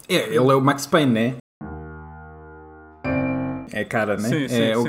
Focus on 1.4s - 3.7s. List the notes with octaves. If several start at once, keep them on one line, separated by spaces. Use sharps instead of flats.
D#2
F#1 C4 D5 D7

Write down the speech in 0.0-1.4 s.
É, ele é o Max Payne, né?